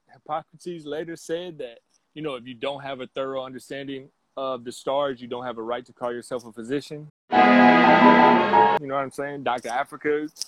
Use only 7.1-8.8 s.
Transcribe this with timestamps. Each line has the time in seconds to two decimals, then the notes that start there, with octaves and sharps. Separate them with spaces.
7.32 F3 G#3 B3 E4 G#4 F#5 G#5
7.59 F#5 G#5
7.84 G5 A5
8.02 A5 B5
8.19 G5 A5
8.37 G#3 C#4 F#4 A4 C#5
8.53 G#5 A#5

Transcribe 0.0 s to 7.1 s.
Hippocrates later said that you know if you don't have a thorough understanding of the stars, you don't have a right to call yourself a physician.